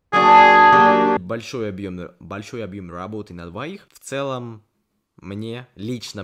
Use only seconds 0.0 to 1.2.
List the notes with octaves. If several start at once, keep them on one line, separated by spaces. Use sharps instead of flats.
F#3 A#3 D4 F#4 G#4
F#3 A#3 D4 G4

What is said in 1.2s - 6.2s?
большой объем, большой объем работы на двоих. В целом, мне, лично